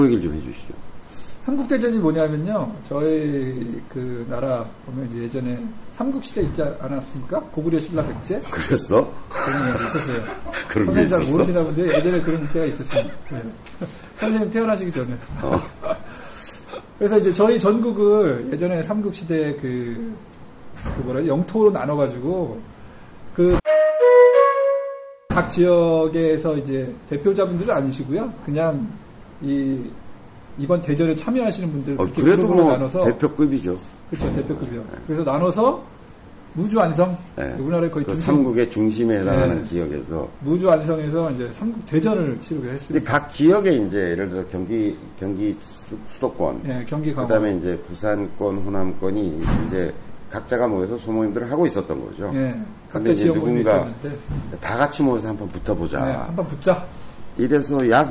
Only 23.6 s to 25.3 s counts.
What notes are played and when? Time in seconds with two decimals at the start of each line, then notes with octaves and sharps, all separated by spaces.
23.66 D#5
24.00 B4
24.34 C#5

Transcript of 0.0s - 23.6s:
얘기를 좀 해주시죠. 삼국대전이 뭐냐면요. 저희 그 나라 보면 이제 예전에 삼국시대 있지 않았습니까? 고구려 신라 백제? 그랬어? 그런 게 있었어요. 그런 게 선생님 잘 있었어? 모르시나 본데 예전에 그런 때가 있었습니다. 예. 선생님 태어나시기 전에. 어. 그래서 이제 저희 전국을 예전에 삼국 시대 그, 그 뭐라, 영토로 나눠가지고 그